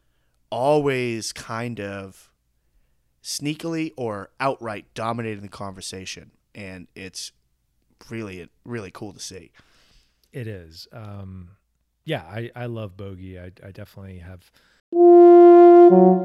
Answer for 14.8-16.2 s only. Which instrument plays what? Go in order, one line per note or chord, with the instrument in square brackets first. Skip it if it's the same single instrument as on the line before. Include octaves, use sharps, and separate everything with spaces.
[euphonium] F4
F#3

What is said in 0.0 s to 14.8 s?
always kind of sneakily or outright dominating the conversation, and it's really really cool to see. It is. Um, yeah, I, I love Bogey. I, I definitely have.